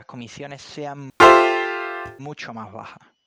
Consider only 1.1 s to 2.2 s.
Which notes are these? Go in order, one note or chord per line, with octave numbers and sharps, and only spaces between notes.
F4 G4 A4 C5 E5